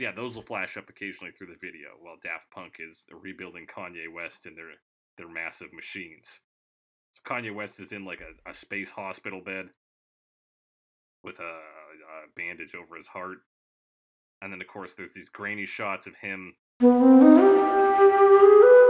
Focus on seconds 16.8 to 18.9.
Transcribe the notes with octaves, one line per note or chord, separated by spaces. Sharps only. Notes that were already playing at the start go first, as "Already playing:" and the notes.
B3
C4
D#4
G4
G#4
B4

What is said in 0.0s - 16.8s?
yeah, those will flash up occasionally through the video while Daft Punk is rebuilding Kanye West in their their massive machines. So Kanye West is in like a, a space hospital bed with a, a bandage over his heart, and then of course there's these grainy shots of him